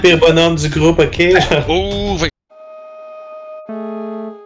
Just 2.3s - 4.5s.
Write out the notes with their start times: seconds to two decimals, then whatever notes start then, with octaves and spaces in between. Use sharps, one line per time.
2.55 D#5
3.69 A3 G#4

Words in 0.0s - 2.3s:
pire bonhomme du groupe, ok? Oh, fait